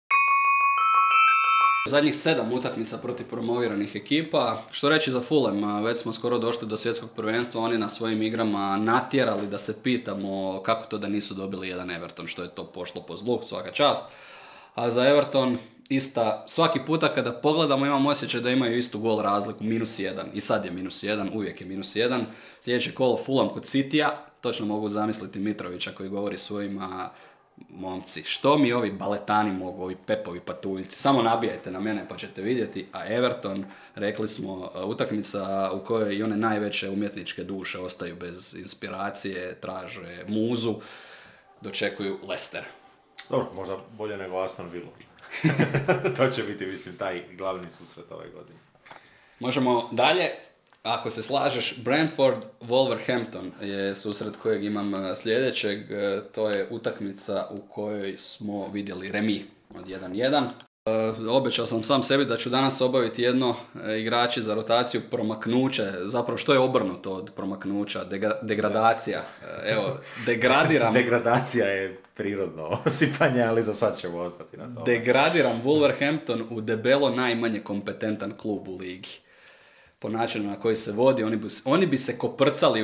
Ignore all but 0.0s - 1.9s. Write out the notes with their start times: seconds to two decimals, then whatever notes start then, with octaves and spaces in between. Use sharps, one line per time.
0.11 C#6 C#7 D#7
0.28 C#6
0.45 C#6
0.61 C#6
0.78 E6
0.94 C#6
1.11 E6 D7 E7
1.28 G6
1.44 E6
1.61 C#6